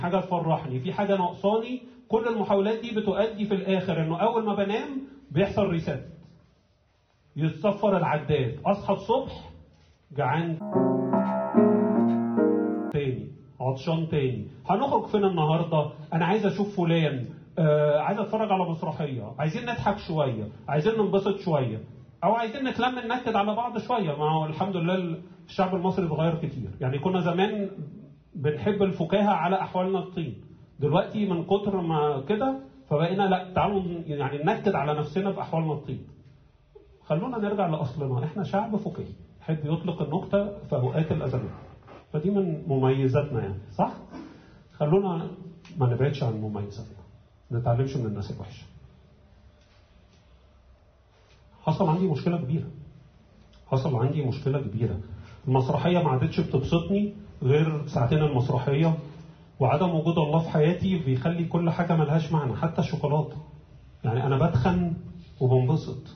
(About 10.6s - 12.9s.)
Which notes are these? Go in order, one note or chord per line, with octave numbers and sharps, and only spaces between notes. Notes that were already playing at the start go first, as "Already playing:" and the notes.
Already playing: C#2
C3 F#3
C2
A#2 G#3
A#2
G#3 D#4 A#4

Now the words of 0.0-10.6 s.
حاجة تفرحني في حاجة ناقصاني كل المحاولات دي بتؤدي في الآخر إنه أول ما بنام بيحصل ريسات يتصفر العداد. أصحى الصبح جعان